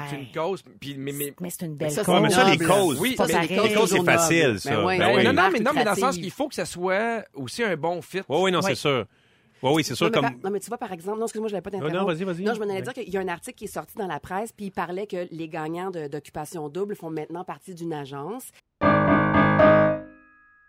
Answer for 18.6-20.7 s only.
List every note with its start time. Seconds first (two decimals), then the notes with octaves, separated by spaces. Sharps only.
18.81 G#1 D5
19.07 G#1
19.34 G#1
19.59 G#1 D#5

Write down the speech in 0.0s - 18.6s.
est une cause. Puis, mais, mais, Mais c'est une belle Ça, c'est cause. Ouais, mais ça, les causes. Oui, Ça, mais les causes, causes c'est facile, ça. Ben ouais, Ben ouais, oui. non, non, mais non, mais dans le sens qu'il faut que ça soit aussi un bon fit. Oui, oui, non, Oui. c'est sûr. Oui, oui, c'est sûr, non, mais comme... par- non, mais tu vois, par exemple, non, excuse-moi, je l'avais pas non, d'interrompre. vas-y, vas-y. Non, je m'en allais Ouais. dire qu'il y a un article qui est sorti dans la presse, puis il parlait que les gagnants d'occupation double font maintenant partie d'une agence.